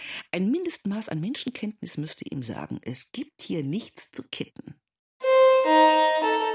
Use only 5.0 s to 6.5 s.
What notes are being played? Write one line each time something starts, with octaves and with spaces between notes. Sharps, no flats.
C5
D#4
A4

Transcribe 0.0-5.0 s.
Ein Mindestmaß an Menschenkenntnis müsste ihm sagen, es gibt hier nichts zu kitten.